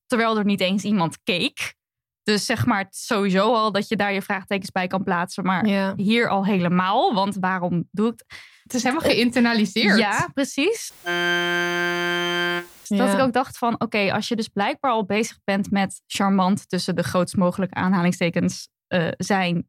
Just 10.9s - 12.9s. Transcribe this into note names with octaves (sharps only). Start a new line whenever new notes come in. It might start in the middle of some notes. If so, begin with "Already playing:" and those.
F3 G6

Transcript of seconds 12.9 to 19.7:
Dat ik ook dacht van, oké, als je dus blijkbaar al bezig bent met charmant tussen de grootst mogelijke aanhalingstekens eh, zijn.